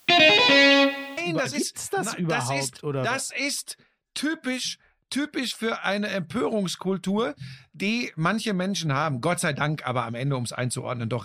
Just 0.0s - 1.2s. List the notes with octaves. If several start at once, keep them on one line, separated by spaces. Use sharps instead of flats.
F4
D#4
G#4
B4
C#4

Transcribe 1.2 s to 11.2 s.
Nein, über- das ist das na, überhaupt Das ist, oder? das ist typisch typisch für eine Empörungskultur, die manche Menschen haben. Gott sei Dank, aber am Ende, um es einzuordnen, doch